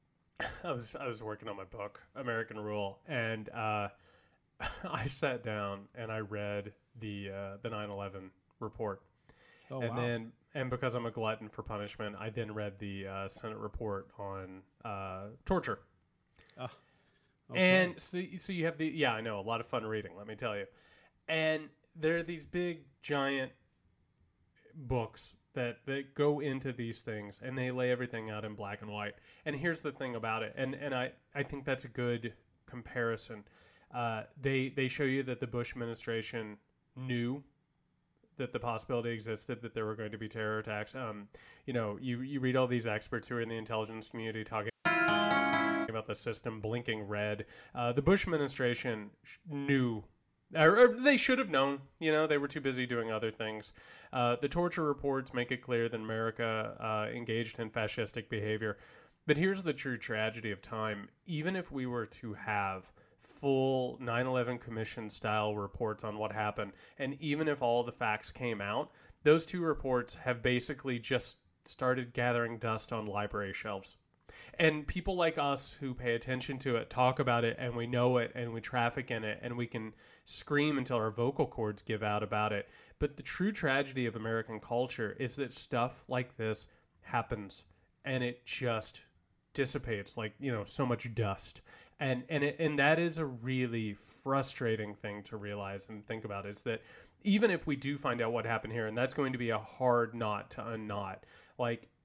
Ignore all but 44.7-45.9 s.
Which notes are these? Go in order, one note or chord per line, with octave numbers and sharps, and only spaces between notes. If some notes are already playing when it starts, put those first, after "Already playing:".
E4 F4
G#3
C#4
E4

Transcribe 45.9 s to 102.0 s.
about the system blinking red. Uh, the Bush administration knew. Or, they should have known, you know, they were too busy doing other things. Uh, the torture reports make it clear that America uh, engaged in fascistic behavior. But here's the true tragedy of time. Even if we were to have full 9/11 commission style reports on what happened. And even if all the facts came out those two reports have basically just started gathering dust on library shelves. And people like us who pay attention to it talk about it and we know it and we traffic in it and we can scream until our vocal cords give out about it. But the true tragedy of american culture is that stuff like this happens and it just dissipates like you know so much dust and and it, and that is a really frustrating thing to realize and think about is that even if we do find out what happened here and that's going to be a hard knot to unknot like